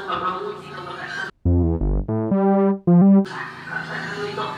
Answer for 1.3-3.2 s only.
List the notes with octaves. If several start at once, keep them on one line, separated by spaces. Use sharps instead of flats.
F2
E2
G1
A2
G3
G3
F3
G3